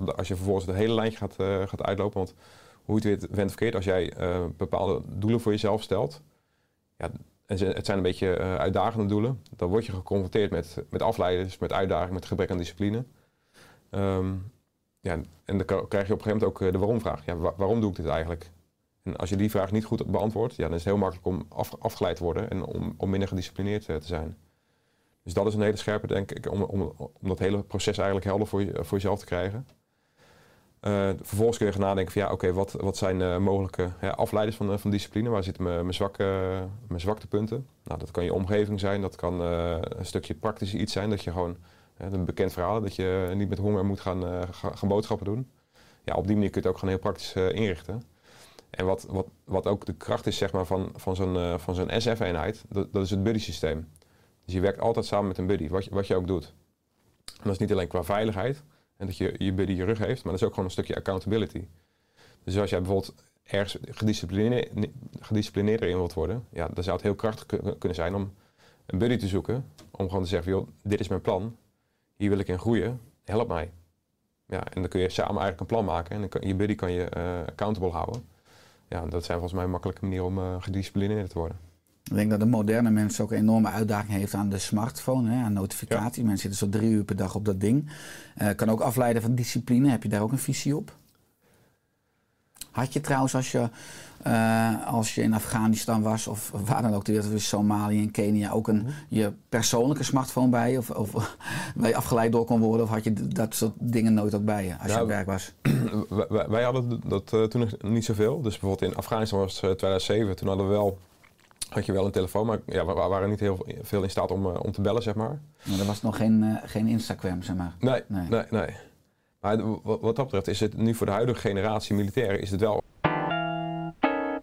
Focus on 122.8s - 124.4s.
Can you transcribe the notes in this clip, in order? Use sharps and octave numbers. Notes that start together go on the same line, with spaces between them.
D3 D#3 F3 G3 B3 D4
E3 F5
B3 C#4 D#4 A4 A#4 C#5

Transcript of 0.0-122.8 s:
als je vervolgens het hele lijntje gaat, gaat uitlopen, want hoe het weer went verkeerd, als jij bepaalde doelen voor jezelf stelt, ja, en het zijn een beetje eh, uitdagende doelen, dan word je geconfronteerd met, met afleiders, met uitdagingen, met gebrek aan discipline. Ehm, ja, en dan krijg je op een gegeven moment ook eh, de waarom-vraag. Ja, wa- waarom doe ik dit eigenlijk? En als je die vraag niet goed beantwoordt, ja, dan is het heel makkelijk om af, afgeleid te worden en om, om minder gedisciplineerd eh, te zijn. Dus dat is een hele scherpe, denk ik, om, om, om dat hele proces eigenlijk helder voor, je, voor jezelf te krijgen. Eh, vervolgens kun je gaan nadenken van ja, oké, wat, wat zijn eh, mogelijke ja, afleiders van, eh, van discipline? Waar zitten mijn, mijn, zwakke, mijn zwaktepunten? Nou, dat kan je omgeving zijn, dat kan een stukje praktisch iets zijn. Dat je gewoon, een bekend verhaal, dat je niet met honger moet gaan, ga- gaan boodschappen doen. Ja, op die manier kun je het ook gewoon heel praktisch inrichten. En wat, wat, wat ook de kracht is zeg maar, van, van zo'n van zo'n SF-eenheid, dat, dat is het buddy-systeem. Dus je werkt altijd samen met een buddy, wat je, wat je ook doet. En dat is niet alleen qua veiligheid en dat je je buddy je rug heeft, maar dat is ook gewoon een stukje accountability. Dus als jij bijvoorbeeld ergens gedisciplineerd, gedisciplineerder in wilt worden, ja, dan zou het heel krachtig ku- kunnen zijn om een buddy te zoeken. Om gewoon te zeggen, joh, dit is mijn plan, hier wil ik in groeien, help mij. Ja, en dan kun je samen eigenlijk een plan maken en je buddy kan je eh, accountable houden. ja, dat zijn volgens mij makkelijke manieren om eh, gedisciplineerd te worden. Ik denk dat de moderne mens ook een enorme uitdaging heeft aan de smartphone, hè, aan notificatie. Mensen zitten zo drie uur per dag op dat ding. Eh, kan ook afleiden van discipline. Heb je daar ook een visie op? Had je trouwens als je, eh, als je in Afghanistan was of waar dan ook de wereld, Somalië en Kenia, ook een, je persoonlijke smartphone bij je? Of, of waar je afgeleid door kon worden? Of had je dat soort dingen nooit ook bij je als je Nou, op werk was? wij, hadden dat eh, toen nog niet zoveel. Dus bijvoorbeeld in Afghanistan was het eh, 2007. Toen hadden we wel, had je wel een telefoon, maar ja, we, waren niet heel veel in staat om, eh, om te bellen, zeg maar. Maar er was nog geen, eh, geen Instagram, zeg maar. Nee, Nee. nee, nee. Maar wat, dat betreft is het nu voor de huidige generatie militairen is het wel